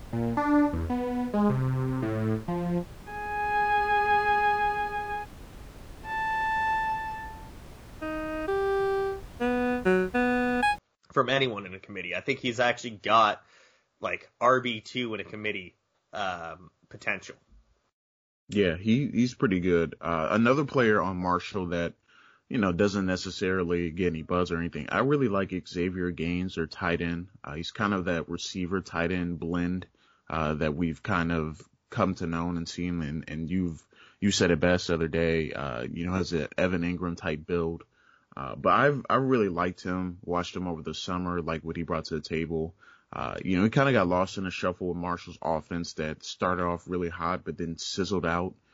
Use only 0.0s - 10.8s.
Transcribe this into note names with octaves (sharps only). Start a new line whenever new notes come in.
A#2
D4
E2
B3
G#3
C3
A2
F3
G#4 G#5
A5
D#4
G4
B3
F#3
B3
G#5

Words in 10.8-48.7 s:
from anyone in a committee. I think he's actually got like RB two in a committee um, potential. Yeah, he he's pretty good. Uh, another player on Marshall that you know doesn't necessarily get any buzz or anything. I really like Xavier Gaines, or tight end. Uh, he's kind of that receiver tight end blend uh, that we've kind of come to know and seen. And and you've you said it best the other day. Uh, you know, has an Evan Engram type build. Uh, but I've I really liked him. Watched him over the summer, like what he brought to the table. Uh, you know, he kind of got lost in a shuffle with Marshall's offense that started off really hot, but then sizzled out